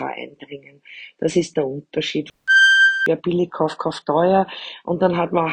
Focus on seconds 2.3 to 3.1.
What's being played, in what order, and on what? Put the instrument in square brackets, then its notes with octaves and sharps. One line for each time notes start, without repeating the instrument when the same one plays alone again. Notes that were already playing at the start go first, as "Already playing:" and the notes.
[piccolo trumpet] G6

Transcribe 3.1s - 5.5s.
Wer billig kauft, kauft teuer und dann hat man